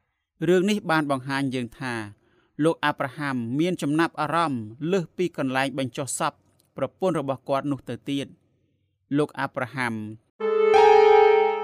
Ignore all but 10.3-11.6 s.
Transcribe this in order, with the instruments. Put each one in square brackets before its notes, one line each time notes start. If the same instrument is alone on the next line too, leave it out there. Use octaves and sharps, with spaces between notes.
[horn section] G#3 G#4 A4
[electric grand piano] G5 G#5 A#5